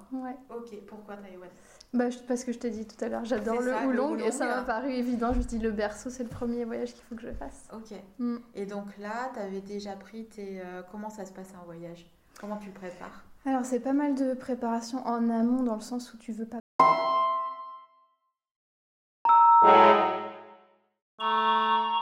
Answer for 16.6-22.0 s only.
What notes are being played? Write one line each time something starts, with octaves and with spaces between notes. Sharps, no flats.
E5 C6
A#5 E6
A2 F#3 G#3
A3 A#5 C#6